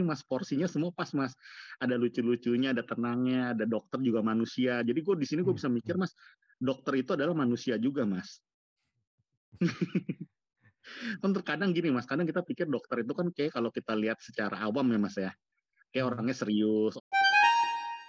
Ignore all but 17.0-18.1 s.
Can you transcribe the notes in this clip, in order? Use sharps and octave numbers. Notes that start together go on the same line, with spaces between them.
G5
G6
G#5
A#5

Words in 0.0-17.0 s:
mas. Porsinya semua pas mas. Ada lucu-lucunya ada tenangnya ada dokter juga manusia. Jadi gue di sini gue bisa mikir mas dokter itu adalah manusia juga mas. Kan terkadang gini mas kadang kita pikir dokter itu kan kayak kalau kita lihat secara awam ya mas ya. Kayak orangnya serius